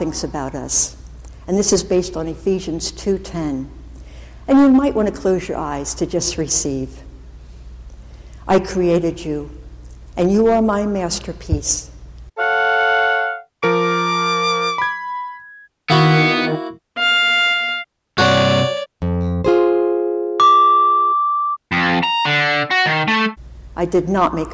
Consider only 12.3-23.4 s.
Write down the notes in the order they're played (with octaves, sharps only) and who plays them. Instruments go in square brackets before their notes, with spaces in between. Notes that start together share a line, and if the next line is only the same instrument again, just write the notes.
[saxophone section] A4 C#5 F5 F#5
[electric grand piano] F3 A#4 D7 [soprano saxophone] D6
[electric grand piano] B5 G#6
[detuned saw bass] D#3 [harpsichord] A#3 E4 F#4 [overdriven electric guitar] B3
[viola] F5
[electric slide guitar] G2 C3 [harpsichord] F#4 [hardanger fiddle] C#5 D5
[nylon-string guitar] F2
F4 G#4 C5
[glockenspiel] D6
[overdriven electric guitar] F2
A#5
D3
F#4
D#3
A3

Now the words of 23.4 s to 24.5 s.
I did not make